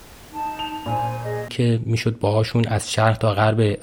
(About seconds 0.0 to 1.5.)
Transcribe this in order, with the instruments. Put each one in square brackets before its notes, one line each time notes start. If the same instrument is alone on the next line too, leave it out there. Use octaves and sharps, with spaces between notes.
[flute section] D#4 A5
[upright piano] F7
[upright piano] A#2 [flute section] C5 G#5
[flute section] G#4 D#5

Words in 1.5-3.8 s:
که می‌شد باهاشون از شرق تا غرب